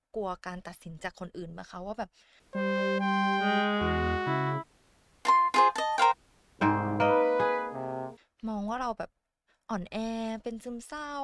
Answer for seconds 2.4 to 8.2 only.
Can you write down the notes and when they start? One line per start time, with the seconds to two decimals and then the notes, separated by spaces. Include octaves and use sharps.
2.55 G3 C5
3.01 G5 C6
3.42 G#3
3.81 E2 F#4
4.26 C#3 E4
5.25 F4 A5 C6
5.54 F4 G#4 C5
5.76 D#5 A5
5.98 A#4 C5 F5 G5
6.61 C2 G#2 C4 C5
7.00 A#3 B4 D#5
7.40 G#4
7.73 C3